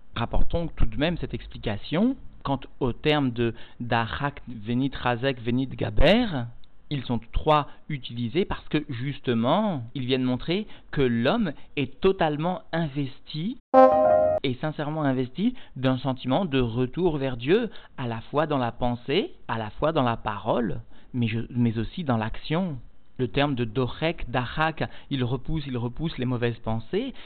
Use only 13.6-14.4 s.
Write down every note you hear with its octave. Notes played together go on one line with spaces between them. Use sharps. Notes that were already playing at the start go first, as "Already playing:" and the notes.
C4 D#5
D#5
F5
D#5